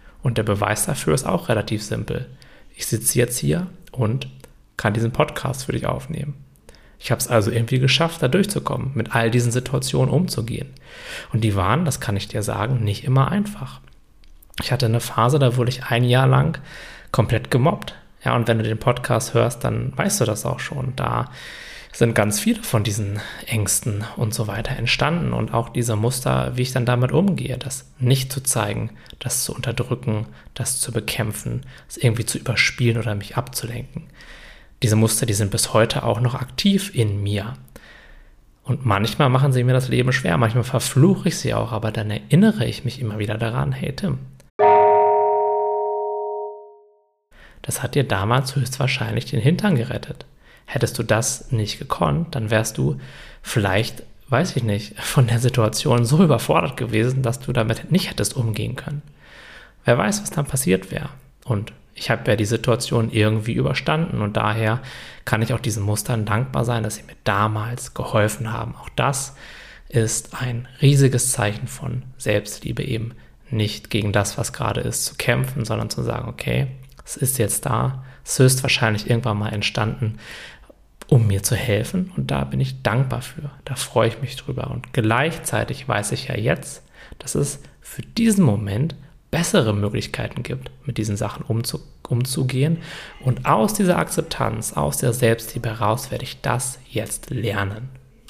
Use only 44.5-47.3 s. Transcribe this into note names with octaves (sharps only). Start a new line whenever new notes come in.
G#4 D#5 F5 F#5 A#5